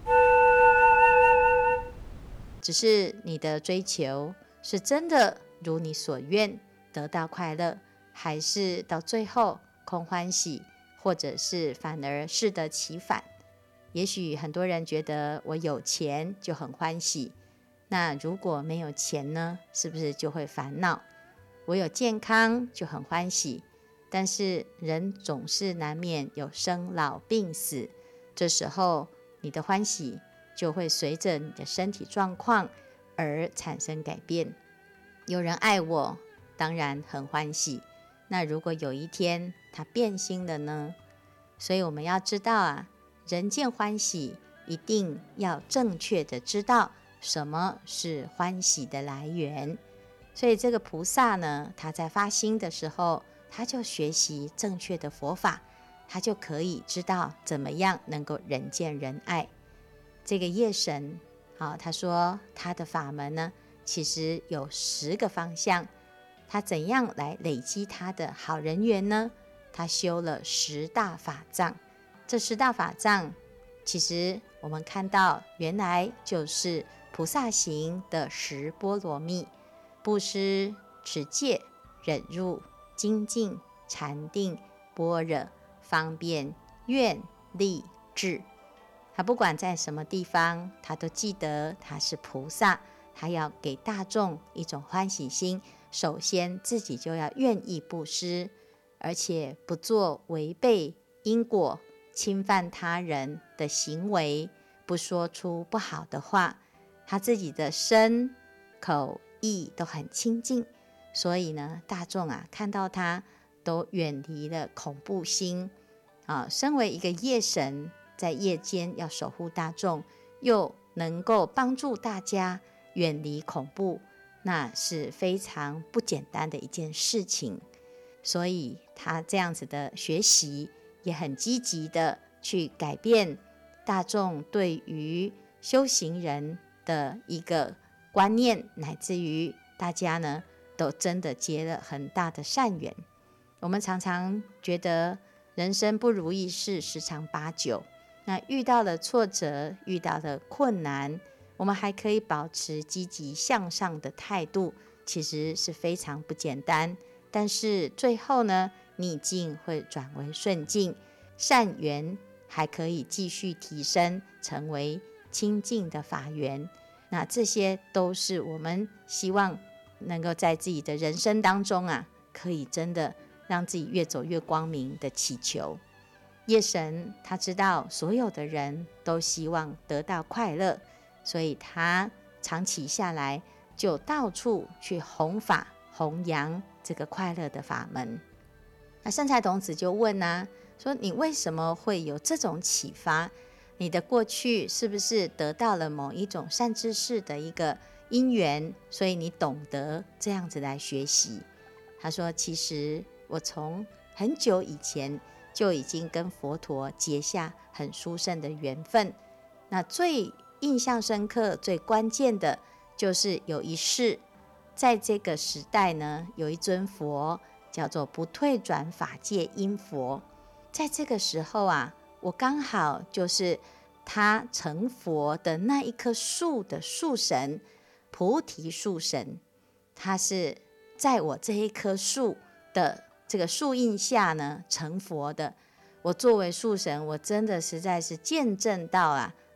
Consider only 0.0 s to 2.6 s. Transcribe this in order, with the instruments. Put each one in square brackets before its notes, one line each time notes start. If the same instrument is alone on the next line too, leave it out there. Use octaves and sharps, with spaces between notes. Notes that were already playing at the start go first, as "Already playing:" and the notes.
[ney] B4 [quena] A5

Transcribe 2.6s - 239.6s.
只是你的追求是真的如你所愿得到快乐，还是到最后空欢喜，或者是反而适得其反？也许很多人觉得我有钱就很欢喜，那如果没有钱呢？是不是就会烦恼？我有健康就很欢喜，但是人总是难免有生老病死，这时候你的欢喜。就会随着你的身体状况而产生改变。有人爱我，当然很欢喜。那如果有一天他变心了呢？所以我们要知道啊，人见欢喜，一定要正确的知道什么是欢喜的来源。所以这个菩萨呢，他在发心的时候，他就学习正确的佛法，他就可以知道怎么样能够人见人爱。这个业神，啊，他说他的法门呢，其实有十个方向。他怎样来累积他的好人缘呢？他修了十大法藏。这十大法藏，其实我们看到，原来就是菩萨行的十波罗蜜：布施、持戒、忍辱、精进、禅定、般若、方便、愿、力、智。他不管在什么地方，他都记得他是菩萨，他要给大众一种欢喜心。首先自己就要愿意布施，而且不做违背因果、侵犯他人的行为，不说出不好的话。他自己的身、口、意都很清净，所以呢，大众啊看到他都远离了恐怖心啊。身为一个夜神。在夜间要守护大众，又能够帮助大家远离恐怖，那是非常不简单的一件事情。所以他这样子的学习也很积极的去改变大众对于修行人的一个观念，乃至于大家呢都真的结了很大的善缘。我们常常觉得人生不如意事十常八九。那遇到了挫折，遇到了困难，我们还可以保持积极向上的态度，其实是非常不简单。但是最后呢，逆境会转为顺境，善缘还可以继续提升，成为清净的法缘。那这些都是我们希望能够在自己的人生当中啊，可以真的让自己越走越光明的祈求。夜神他知道所有的人都希望得到快乐，所以他长期下来就到处去弘法弘扬这个快乐的法门。那善财童子就问呢、啊，说你为什么会有这种启发？你的过去是不是得到了某一种善知识的一个因缘，所以你懂得这样子来学习？他说，其实我从很久以前。就已经跟佛陀结下很殊胜的缘分。那最印象深刻、最关键的，就是有一世，在这个时代呢，有一尊佛叫做不退转法界因佛。在这个时候啊，我刚好就是他成佛的那一棵树的树神，菩提树神。他是在我这一棵树的。这个树荫下呢，成佛的。我作为树神，我真的实在是见证到啊，